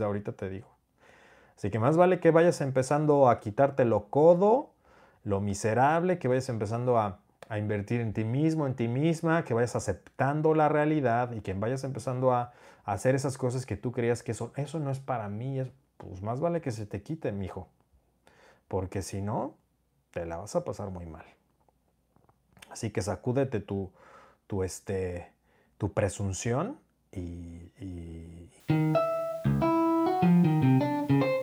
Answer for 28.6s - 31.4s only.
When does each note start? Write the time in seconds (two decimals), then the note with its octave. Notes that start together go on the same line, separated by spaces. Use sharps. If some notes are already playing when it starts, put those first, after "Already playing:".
28.70 D#3
28.95 E5
29.45 C#2
29.62 E4
30.06 F#4
30.22 F3
30.44 D#3
30.62 C3
30.81 D4
31.10 C#3
31.21 C5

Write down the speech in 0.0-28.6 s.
ahorita te digo. Así que más vale que vayas empezando a quitarte lo codo, lo miserable, que vayas empezando a, invertir en ti mismo, en ti misma, que vayas aceptando la realidad y que vayas empezando a, hacer esas cosas que tú creías que eso, eso no es para mí. pues más vale que se te quite, mijo. Porque si no, te la vas a pasar muy mal. Así que sacúdete tu, tu, este, tu presunción y,